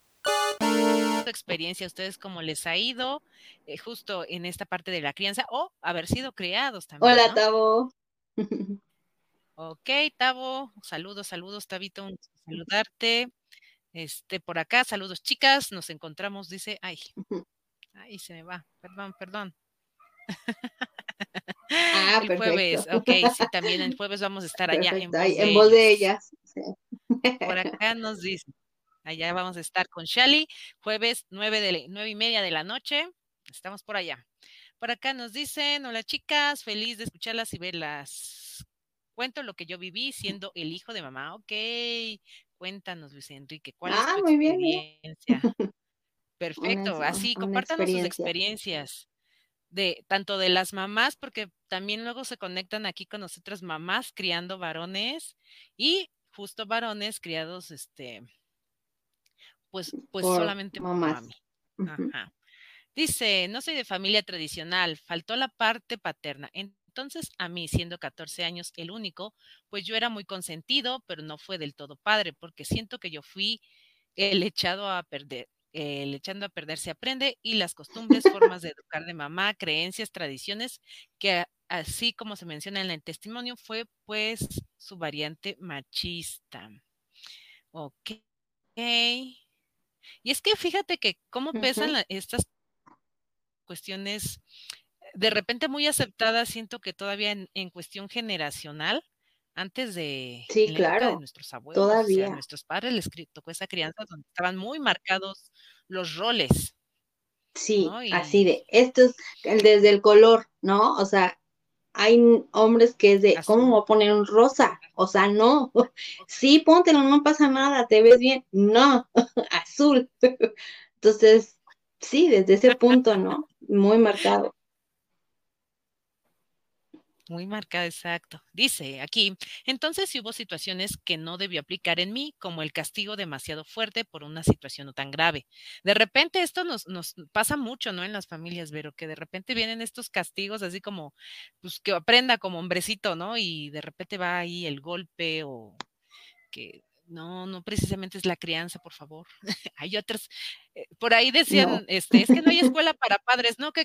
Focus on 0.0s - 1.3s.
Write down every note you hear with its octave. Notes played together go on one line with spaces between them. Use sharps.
G#4 D5 F#6
A3 D4 A#4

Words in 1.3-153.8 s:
experiencia, ustedes cómo les ha ido eh, justo en esta parte de la crianza o haber sido criados también. Hola, Tavo. Ok, Tavo, saludos, saludos, Tabito, saludarte. Este, por acá, saludos chicas, nos encontramos, dice, ay, ay, se me va, perdón, perdón. Ah, el jueves, ok, sí, también el jueves vamos a estar allá en voz, de, ellas. Por acá nos dice, allá vamos a estar con Shali, jueves nueve, de, nueve y media de la noche, estamos por allá. Por acá nos dicen, hola chicas, feliz de escucharlas y verlas. Cuento lo que yo viví siendo el hijo de mamá, ok. Cuéntanos, Luis Enrique, ¿cuál es ah, tu experiencia? Perfecto, así, compártanos sus experiencias de tanto de las mamás, porque también luego se conectan aquí con nosotras mamás criando varones y justo varones criados, este, pues, pues solamente por mami. Ajá. Dice, no soy de familia tradicional, faltó la parte paterna. Entonces, a mí, siendo 14 años el único, pues yo era muy consentido, pero no fue del todo padre, porque siento que yo fui el echado a perder. El echando a perder se aprende y las costumbres, formas de educar de mamá, creencias, tradiciones, que así como se menciona en el testimonio, fue pues su variante machista. Ok. Y es que fíjate que cómo pesan estas cuestiones de repente muy aceptada, siento que todavía en, cuestión generacional, antes de, sí, claro, nuestros abuelos, todavía. a nuestros padres les tocó esa crianza donde estaban muy marcados los roles. Sí, así de, esto es desde el color, ¿no? O sea, hay hombres que es de, ¿cómo voy a poner un rosa? O sea, no, sí, póntelo, no pasa nada, te ves bien, no, azul. Entonces, sí, desde ese punto, ¿no? Muy marcado. Muy marcada, exacto. Dice aquí, entonces si hubo situaciones que no debió aplicar en mí, como el castigo demasiado fuerte por una situación no tan grave. De repente esto nos, nos pasa mucho, ¿no? En las familias, pero que de repente vienen estos castigos así como, pues que aprenda como hombrecito, ¿no? Y de repente va ahí el golpe o que no, no precisamente es la crianza, por favor. hay otras, eh, por ahí decían, este, es que no hay escuela para padres, ¿no? Que